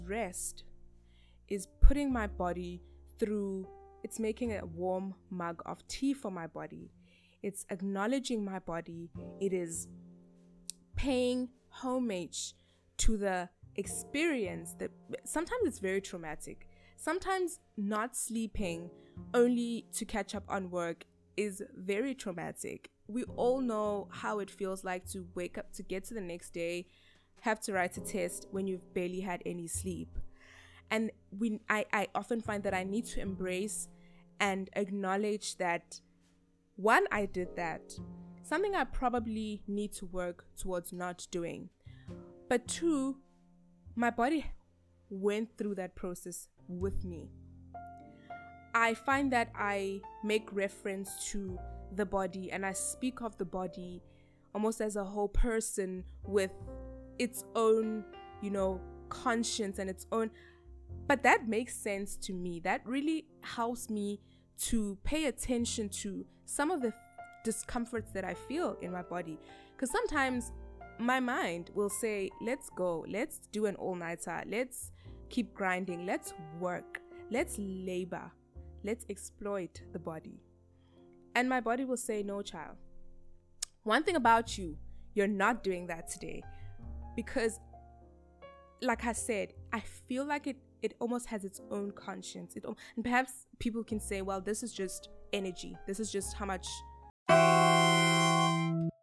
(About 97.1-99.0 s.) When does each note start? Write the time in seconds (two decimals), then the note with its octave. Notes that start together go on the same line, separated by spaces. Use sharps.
97.29 E3 F#4 G4 C5 E5 G5 C6